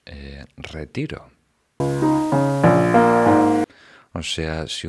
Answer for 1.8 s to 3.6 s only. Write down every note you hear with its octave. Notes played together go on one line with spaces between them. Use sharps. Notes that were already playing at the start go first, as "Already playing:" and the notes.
Already playing: C#2
D#4
C#3
A#1
A#3
G#2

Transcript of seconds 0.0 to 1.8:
eh, retiro.